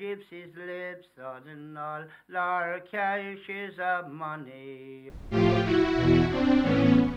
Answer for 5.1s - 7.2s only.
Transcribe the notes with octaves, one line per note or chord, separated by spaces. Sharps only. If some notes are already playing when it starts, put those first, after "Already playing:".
A2 F3 F4 G4
E4 F#4
E2 B2
C4 D4
A2 E3 B3 C#4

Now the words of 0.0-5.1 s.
gypsy's lips than all our caches of money,